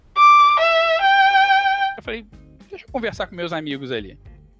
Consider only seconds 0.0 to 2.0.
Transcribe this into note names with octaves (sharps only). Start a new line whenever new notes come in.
D6
E5
G5